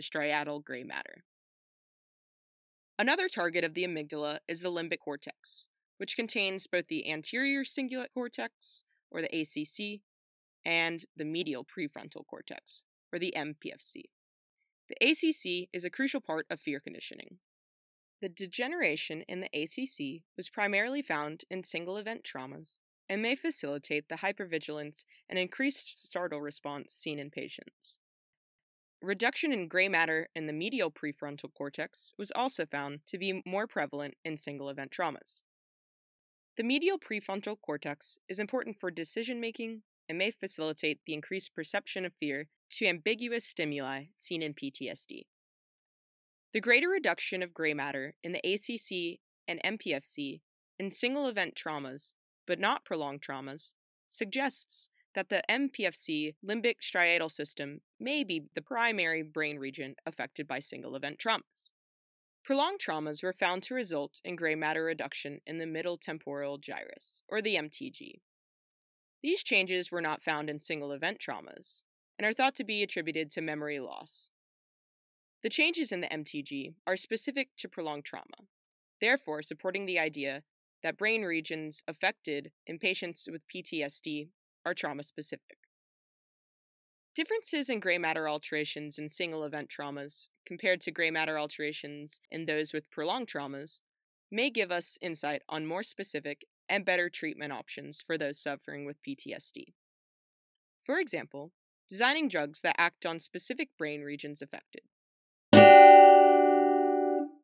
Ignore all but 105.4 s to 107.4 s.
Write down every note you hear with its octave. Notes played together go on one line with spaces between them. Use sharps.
D4 F#4 G4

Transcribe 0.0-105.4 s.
striatal gray matter. Another target of the amygdala is the limbic cortex, which contains both the anterior cingulate cortex, or the ACC, and the medial prefrontal cortex, or the MPFC. The ACC is a crucial part of fear conditioning. The degeneration in the ACC was primarily found in single event traumas and may facilitate the hypervigilance and increased startle response seen in patients. Reduction in gray matter in the medial prefrontal cortex was also found to be more prevalent in single event traumas. The medial prefrontal cortex is important for decision making and may facilitate the increased perception of fear to ambiguous stimuli seen in PTSD. The greater reduction of gray matter in the ACC and MPFC in single event traumas, but not prolonged traumas, suggests that the MPFC limbic striatal system may be the primary brain region affected by single event traumas. Prolonged traumas were found to result in gray matter reduction in the middle temporal gyrus, or the MTG. These changes were not found in single event traumas and are thought to be attributed to memory loss. The changes in the MTG are specific to prolonged trauma, therefore, supporting the idea that brain regions affected in patients with PTSD are trauma specific. Differences in gray matter alterations in single event traumas compared to gray matter alterations in those with prolonged traumas may give us insight on more specific and better treatment options for those suffering with PTSD. For example, designing drugs that act on specific brain regions affected.